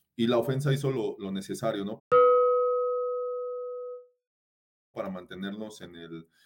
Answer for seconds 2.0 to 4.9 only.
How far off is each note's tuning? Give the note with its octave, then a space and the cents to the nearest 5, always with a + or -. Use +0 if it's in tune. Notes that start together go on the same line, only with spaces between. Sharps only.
B4 +0 D#6 +35